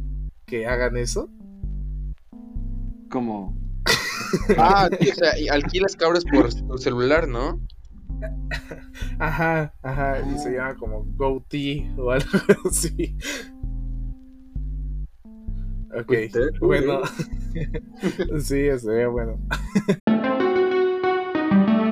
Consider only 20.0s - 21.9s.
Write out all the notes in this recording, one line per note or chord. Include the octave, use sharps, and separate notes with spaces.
A3
C4
F#4
F#4
F#4
F#4
D#4
G3
A3